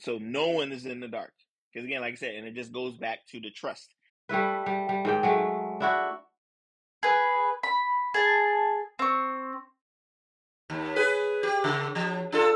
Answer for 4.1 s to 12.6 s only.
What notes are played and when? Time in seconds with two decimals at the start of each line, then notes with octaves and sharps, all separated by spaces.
4.29 G3 A3 E4 B4
4.66 G3
4.89 G3
5.05 G#2 D#3 G5
5.23 F#3 G#3 A3
5.80 D4 E4 F#4
7.03 G#4 B4
7.63 B5
8.14 G#4 A5
8.99 C4 C#6
10.70 D#2
10.96 G#4 B4
11.43 G4
11.64 C#3
11.95 F3
12.32 D4 F4 A4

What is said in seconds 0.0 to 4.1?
So no one is in the dark. Because again, like I said, and it just goes back to the trust.